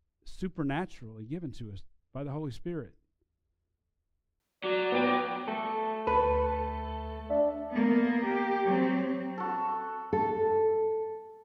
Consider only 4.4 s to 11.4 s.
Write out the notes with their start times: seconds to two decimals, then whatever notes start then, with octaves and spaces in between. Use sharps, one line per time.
4.64 F#3 D5
4.92 B3 G5 D7
5.48 A3 A4
6.07 D2 B4 A5
7.30 D4 E5
7.70 A#3 B3
8.25 G4
8.65 F#3 C4
9.38 F#4 A4
10.13 A4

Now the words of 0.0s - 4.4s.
supernaturally given to us by the Holy Spirit.